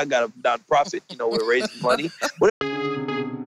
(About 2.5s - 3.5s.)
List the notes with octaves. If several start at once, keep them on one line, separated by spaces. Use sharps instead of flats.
C#3 G#4
D3
C#3
C3
B2 G#4